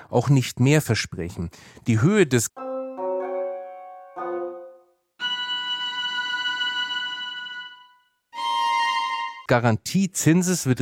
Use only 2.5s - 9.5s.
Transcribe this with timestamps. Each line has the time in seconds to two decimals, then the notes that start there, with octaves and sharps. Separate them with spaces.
2.57 C4 E6
2.97 F#3
3.20 C#5 F#5 G5
4.16 F3 B3 F#5
5.20 B5 F#6
8.36 A#5 C6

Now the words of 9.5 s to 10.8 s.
Garantiezinses wird